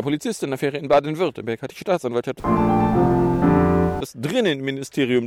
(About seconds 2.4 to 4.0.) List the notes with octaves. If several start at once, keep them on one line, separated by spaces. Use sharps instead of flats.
A#1 A#2 A3 D4 C6
A5
G5
A5
C2 C3 F3
F2 D3 G3 D4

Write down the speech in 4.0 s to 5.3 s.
das Drinnenministerium